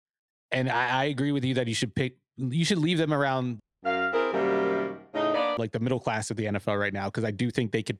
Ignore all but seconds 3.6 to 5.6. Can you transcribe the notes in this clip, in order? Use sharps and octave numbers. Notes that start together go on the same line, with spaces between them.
F#2 F5
C4 E4 G#4 A#4
F#2 C3 D#3 G3 A#3
A2 C#3 D#4
A#3 B3 D4 D5